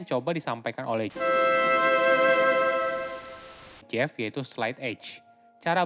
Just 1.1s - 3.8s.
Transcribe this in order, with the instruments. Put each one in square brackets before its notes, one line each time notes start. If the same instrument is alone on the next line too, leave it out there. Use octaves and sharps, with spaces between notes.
[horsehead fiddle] C5 [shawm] E5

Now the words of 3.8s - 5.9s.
Jeff yaitu slide edge. Cara